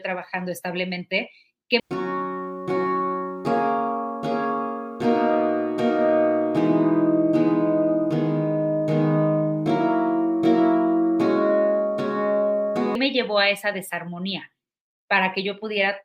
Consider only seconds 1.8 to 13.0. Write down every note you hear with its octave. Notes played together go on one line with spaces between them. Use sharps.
F#3 C#4 F#4
F#3 C#4 F#4
A#3 C#4 G#4
A#3 C#4 G#4
B2 A#3 D#4 A#4
B2 A#3 D#4 A#4
E3 G#3 B3 D#4
E3 G#3 B3 D#4
D#3 G#3 B3
D#3 G#3 B3
F#3 A#3 E4 A#4
F#3 A#3 E4 A#4
G#3 C#4 F#4
G#3 C#4 F#4
G#3 B3 F#4